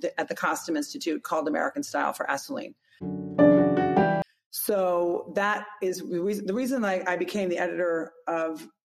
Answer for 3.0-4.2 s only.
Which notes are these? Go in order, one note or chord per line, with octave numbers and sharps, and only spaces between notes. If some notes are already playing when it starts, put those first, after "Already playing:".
Already playing: F#2 D3 F#4
F#2 C#3 E3 D4 D5
F#4
F#4
E3 G3 G4